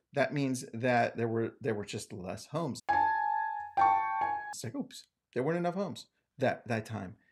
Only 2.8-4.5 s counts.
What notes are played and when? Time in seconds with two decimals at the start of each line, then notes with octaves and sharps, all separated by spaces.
2.89 G#5 A5
3.77 G5 A5 C#6
4.21 G#5